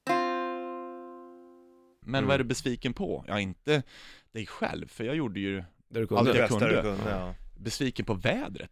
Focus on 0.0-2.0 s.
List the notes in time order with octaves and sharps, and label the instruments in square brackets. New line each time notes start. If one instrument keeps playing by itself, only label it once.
[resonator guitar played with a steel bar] C4 F4